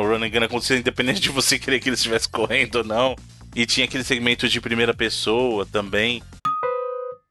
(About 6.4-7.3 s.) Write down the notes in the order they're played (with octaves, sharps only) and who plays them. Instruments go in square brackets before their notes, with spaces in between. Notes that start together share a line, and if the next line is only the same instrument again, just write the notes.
[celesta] D#6
[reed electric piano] B4 C5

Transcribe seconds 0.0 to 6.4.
O run and gun acontecia independente de você querer que ele estivesse correndo ou não. E tinha aquele segmento de primeira pessoa também.